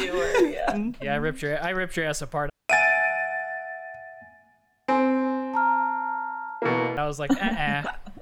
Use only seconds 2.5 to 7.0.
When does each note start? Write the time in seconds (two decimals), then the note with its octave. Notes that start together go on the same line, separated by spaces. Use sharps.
2.70 E5 F#5 G#5 A6 D7 D#7
4.88 C4 G#5
5.54 A5 A#5 F6
6.62 B2 E3 A#3